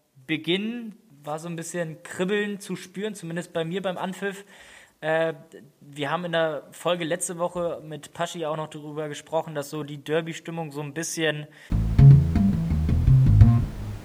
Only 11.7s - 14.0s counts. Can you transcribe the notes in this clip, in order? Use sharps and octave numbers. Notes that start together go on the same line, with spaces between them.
A1
C#3
E2
G2
E3
D#2
E1
C3
G#1
A#2
G#2